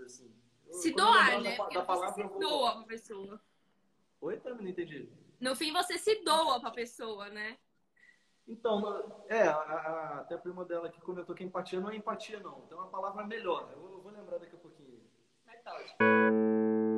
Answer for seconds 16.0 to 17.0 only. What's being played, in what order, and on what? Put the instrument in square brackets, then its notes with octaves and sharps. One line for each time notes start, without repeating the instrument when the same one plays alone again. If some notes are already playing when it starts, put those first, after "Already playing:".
Already playing: [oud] A2 [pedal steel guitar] B4 C#5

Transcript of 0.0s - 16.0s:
assim. Se quando doar, né? da, da você palavra, se eu vou... doa pra pessoa. Oi, também não entendi. No fim, você se doa pra pessoa, né? Então, é, a, a- até a prima dela que comentou que empatia não é empatia, não. Tem uma palavra melhor. Eu vou, eu vou lembrar daqui a pouquinho. Metódico.